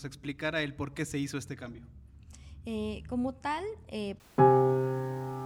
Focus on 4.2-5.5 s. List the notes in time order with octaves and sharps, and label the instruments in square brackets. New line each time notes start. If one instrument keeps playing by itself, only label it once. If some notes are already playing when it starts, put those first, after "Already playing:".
[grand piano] C3 G#5